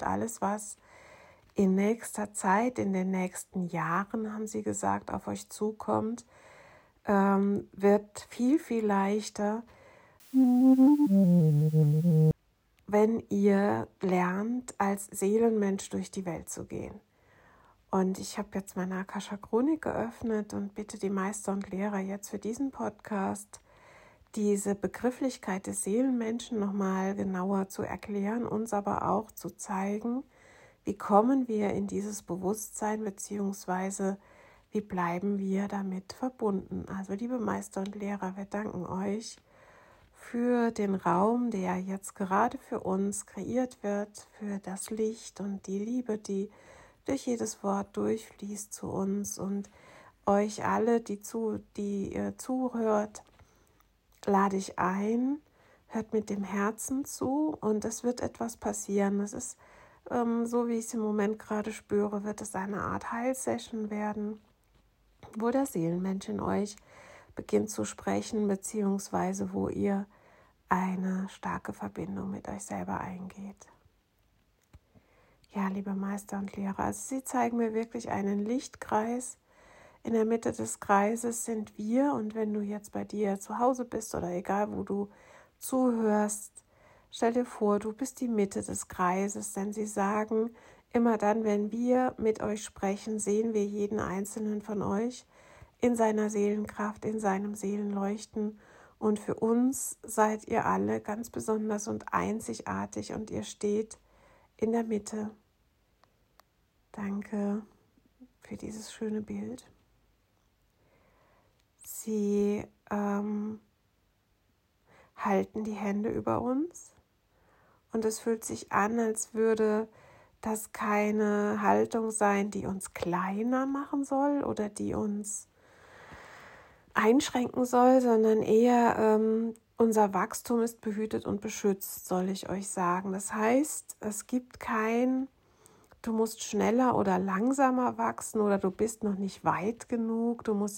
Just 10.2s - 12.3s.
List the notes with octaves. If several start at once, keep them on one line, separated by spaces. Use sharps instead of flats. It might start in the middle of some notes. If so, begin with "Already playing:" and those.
C4
B3
C4
C4
D4
D4
G3
F3
D#3
D3
D#3
D#3
D3
D#3
F3
D#3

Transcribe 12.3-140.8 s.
wenn ihr lernt, als Seelenmensch durch die Welt zu gehen. Und ich habe jetzt meine Akasha Chronik geöffnet und bitte die Meister und Lehrer jetzt für diesen Podcast diese Begrifflichkeit des Seelenmenschen nochmal genauer zu erklären, uns aber auch zu zeigen, wie kommen wir in dieses Bewusstsein beziehungsweise wie bleiben wir damit verbunden. Also liebe Meister und Lehrer, wir danken euch für den Raum, der jetzt gerade für uns kreiert wird, für das Licht und die Liebe, die durch jedes Wort durchfließt zu uns und euch alle, die, zu, die ihr zuhört, lade ich ein, hört mit dem Herzen zu und es wird etwas passieren. Es ist ähm, so, wie ich es im Moment gerade spüre, wird es eine Art Heilsession werden, wo der Seelenmensch in euch beginnt zu sprechen, beziehungsweise wo ihr eine starke Verbindung mit euch selber eingeht. Ja, liebe Meister und Lehrer, also Sie zeigen mir wirklich einen Lichtkreis. In der Mitte des Kreises sind wir und wenn du jetzt bei dir zu Hause bist oder egal wo du zuhörst, stell dir vor, du bist die Mitte des Kreises, denn sie sagen, immer dann, wenn wir mit euch sprechen, sehen wir jeden einzelnen von euch in seiner Seelenkraft, in seinem Seelenleuchten und für uns seid ihr alle ganz besonders und einzigartig und ihr steht in der Mitte. Danke für dieses schöne Bild. Sie ähm, halten die Hände über uns und es fühlt sich an, als würde das keine Haltung sein, die uns kleiner machen soll oder die uns einschränken soll, sondern eher ähm, unser Wachstum ist behütet und beschützt, soll ich euch sagen. Das heißt, es gibt kein du musst schneller oder langsamer wachsen oder du bist noch nicht weit genug, du musst